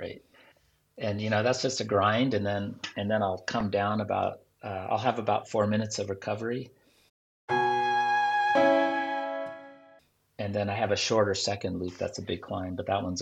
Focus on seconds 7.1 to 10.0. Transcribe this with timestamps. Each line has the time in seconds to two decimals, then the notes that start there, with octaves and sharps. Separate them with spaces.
7.49 B2 G#5
8.55 C#4 E4